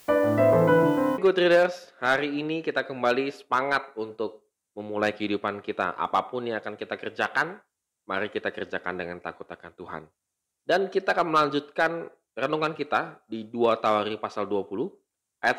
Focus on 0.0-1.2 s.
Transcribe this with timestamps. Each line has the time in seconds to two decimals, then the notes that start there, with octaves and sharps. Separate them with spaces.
0.08 D4 B4 D5
0.23 A2
0.38 B3 C5 E5
0.53 E3 A4 C5
0.67 D3 B4
0.83 D3
0.97 C4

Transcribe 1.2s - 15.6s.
good readers, hari ini kita kembali semangat untuk memulai kehidupan kita. Apa pun yang akan kita kerjakan, mari kita kerjakan dengan takut akan Tuhan. Dan kita akan melanjutkan renungan kita di 2 Tawari pasal 20, ayat